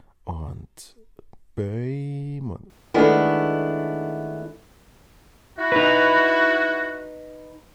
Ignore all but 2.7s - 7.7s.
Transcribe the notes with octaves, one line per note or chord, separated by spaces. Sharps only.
D#3 G#3 A3 B3 D4 E4
E4 F#4
D#4 B4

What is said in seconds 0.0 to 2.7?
und Bäume.